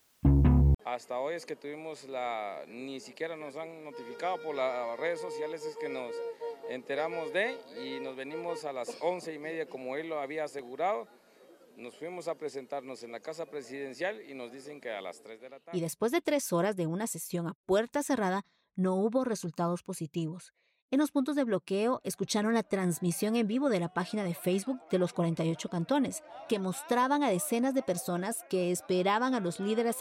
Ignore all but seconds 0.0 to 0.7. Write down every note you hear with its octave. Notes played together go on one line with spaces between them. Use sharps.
C#2 C#4
C#2 B3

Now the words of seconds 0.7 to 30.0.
Hasta hoy es que tuvimos la, ni siquiera nos han notificado por las redes sociales, es que nos enteramos de y nos venimos a las once y media como él lo había asegurado nos fuimos a presentarnos en la casa presidencial y nos dicen que a las 3 de la tarde. Y después de tres horas de una sesión a puerta cerrada, no hubo resultados positivos. En los puntos de bloqueo escucharon la transmisión en vivo de la página de Facebook de los 48 cantones, que mostraban a decenas de personas que esperaban a los líderes